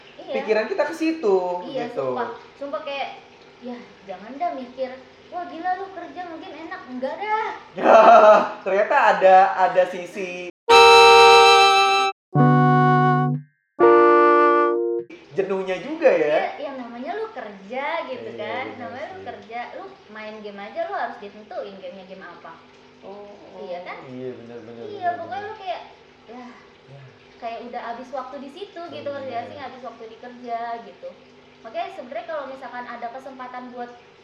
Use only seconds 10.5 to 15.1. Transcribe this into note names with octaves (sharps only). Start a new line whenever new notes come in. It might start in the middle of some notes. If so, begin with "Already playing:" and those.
G4 A#4 E6
D3 B3 F#4
D4 F4 A#4